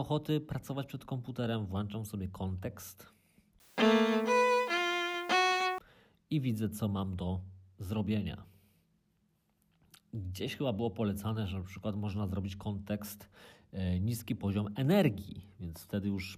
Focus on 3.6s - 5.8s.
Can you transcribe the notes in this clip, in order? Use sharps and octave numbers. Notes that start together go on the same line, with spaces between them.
A3 A#3
B4
F4
F#4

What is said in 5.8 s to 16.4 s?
i widzę, co mam do zrobienia. Gdzieś chyba było polecane, że na przykład można zrobić kontekst e, niski poziom energii, więc wtedy już